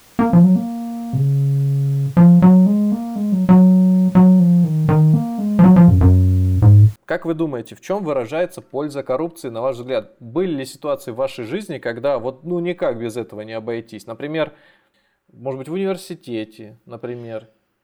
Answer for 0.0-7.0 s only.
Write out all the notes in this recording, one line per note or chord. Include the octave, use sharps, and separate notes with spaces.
A#3
F3
F#3
A#3
C3
C#3
F3
F#3
G#3
A#3
G#3
F#3
F#3
F#3
F3
D#3
D#3
A#3
G#3
F3
F#3
F3
F#2
F#2
G#2